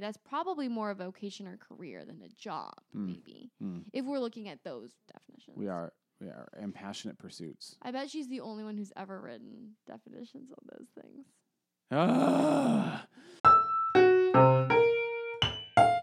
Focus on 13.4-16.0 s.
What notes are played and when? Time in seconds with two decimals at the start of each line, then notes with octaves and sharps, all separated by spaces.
13.45 E6
13.95 F#4
14.34 C3
14.70 A#4
15.42 F#7
15.77 F5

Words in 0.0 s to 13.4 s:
That's probably more a vocation or career than a job, maybe. If we're looking at those definitions. We are we are in passionate pursuits. I bet she's the only one who's ever written definitions on those things. Ah.